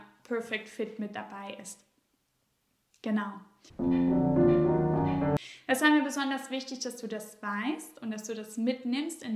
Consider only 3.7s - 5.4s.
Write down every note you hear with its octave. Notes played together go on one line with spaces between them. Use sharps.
F2
D3 F#3
D#2 D4 F4
D#3 F#3
F#2
D3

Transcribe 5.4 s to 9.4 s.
Das war mir besonders wichtig, dass du das weißt und dass du das mitnimmst in